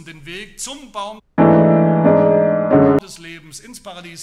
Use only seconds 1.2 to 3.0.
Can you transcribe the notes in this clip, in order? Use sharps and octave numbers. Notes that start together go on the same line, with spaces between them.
G#2 E3 A3 D4
G#2 G#3 D4
F#2 D3 G#3 C#4